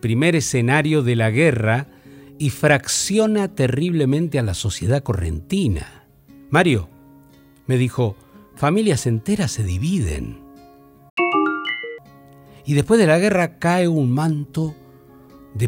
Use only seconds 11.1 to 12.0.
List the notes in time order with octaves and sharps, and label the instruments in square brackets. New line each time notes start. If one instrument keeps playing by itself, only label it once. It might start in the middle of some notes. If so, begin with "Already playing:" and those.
[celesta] F4 F5 C#6 C#7 E7 F7
D#4 G4 G#5 D6 F7
F6
B6 C7 F#7
A#4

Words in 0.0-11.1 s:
primer escenario de la guerra y fracciona terriblemente a la sociedad correntina. Mario, me dijo, familias enteras se dividen.